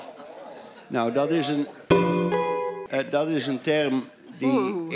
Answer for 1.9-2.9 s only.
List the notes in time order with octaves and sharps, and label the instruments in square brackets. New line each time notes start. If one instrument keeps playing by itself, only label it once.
[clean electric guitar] F3 D4 B4 [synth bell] G4
[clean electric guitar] G#4 B4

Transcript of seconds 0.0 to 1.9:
Nou, dat is een,